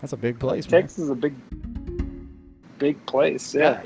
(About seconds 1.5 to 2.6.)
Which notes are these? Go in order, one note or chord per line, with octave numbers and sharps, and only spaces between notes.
D#4
A#3
C#4
F4
C#4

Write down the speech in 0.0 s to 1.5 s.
That's a big place. Texas man. is a big,